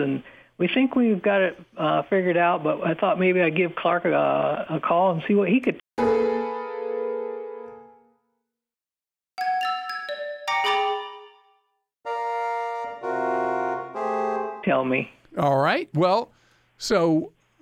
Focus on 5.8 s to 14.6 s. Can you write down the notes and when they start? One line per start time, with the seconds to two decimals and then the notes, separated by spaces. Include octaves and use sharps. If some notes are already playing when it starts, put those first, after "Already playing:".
5.98 A#3 G#4 A4 B4
9.38 F#5 G#6
9.61 E6 A6 F7
9.90 G#6
10.09 D5
10.47 G5 A#5 D6 A#6 C#7
10.64 G#4 G5 B5 D6 A6 F7
12.06 A#4 D5 F5 A#5
13.02 C3 F4 F#4 A#4
13.95 A3 G4 G#4 C5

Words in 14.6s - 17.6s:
tell me. All right. Well, so